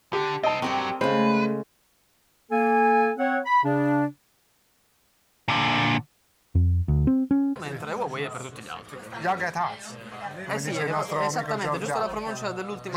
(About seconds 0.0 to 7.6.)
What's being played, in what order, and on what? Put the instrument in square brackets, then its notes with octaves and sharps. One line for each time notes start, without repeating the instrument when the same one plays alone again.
[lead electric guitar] D3 [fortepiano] G4
[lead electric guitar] C2 C4 [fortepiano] D#5 A5
[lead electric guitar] G2 F#3 [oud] G3 G4 [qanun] C4 A#4
[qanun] C#3 G#3 [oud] A3 [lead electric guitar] B4 [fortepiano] C5
[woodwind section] A#3 A4 G#5
C4 C#5 F#5
B5
C#3 D4
[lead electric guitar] A#2 D3
[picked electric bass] F2
D2
C4
C#4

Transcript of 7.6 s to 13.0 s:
mentre Huawei è per tutti gli altri. Hearts, come Eh sì, il eh, esattamente, giusto la pronuncia dell'ultima